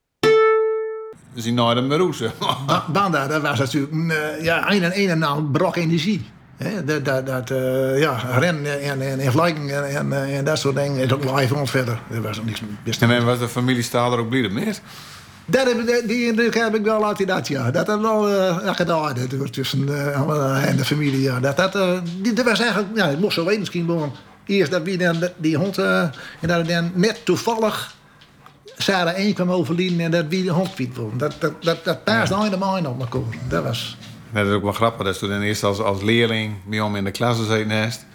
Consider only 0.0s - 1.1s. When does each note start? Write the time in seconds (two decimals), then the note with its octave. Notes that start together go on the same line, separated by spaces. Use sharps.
0.23 A4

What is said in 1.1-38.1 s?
ze nooit een meroezen. Banda, dat was natuurlijk uh, ja, een en een en al brok energie. He, dat, dat, dat uh, ja, rennen en, en, en vliegen en, en, en, dat soort dingen. En ook live rond verder. Dat was niks best. En was de familie Staal er ook blij mee? Dat heb, die indruk heb ik wel uit dat, ja. Dat het wel uh, gedaan tussen uh, en de familie, ja. Dat, dat, die, dat was eigenlijk, ja, ik moest zo weten misschien gewoon. Eerst dat wie dan, die hond, uh, en dat dan net toevallig Sarah één kwam overlijden en dat wie de hond was. Dat, dat, dat, dat paast ja. helemaal op elkaar. Dat was... dat is ook wel grappig. Dat toen eerst als, als leerling bij om in de klas zitten